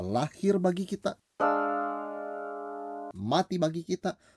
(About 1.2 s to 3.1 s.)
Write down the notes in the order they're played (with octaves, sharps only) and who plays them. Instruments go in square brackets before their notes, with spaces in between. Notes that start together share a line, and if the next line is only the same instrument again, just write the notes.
[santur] G#3 D4 F5 E6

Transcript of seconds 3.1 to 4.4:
mati bagi kita,